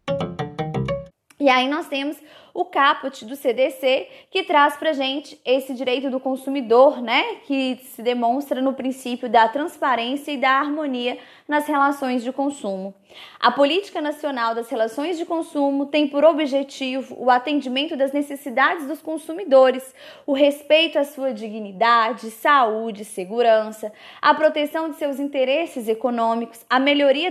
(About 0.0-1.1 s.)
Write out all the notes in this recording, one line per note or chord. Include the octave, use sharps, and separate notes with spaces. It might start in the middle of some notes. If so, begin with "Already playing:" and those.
C#4
F2
D3
D#3
C2
C#5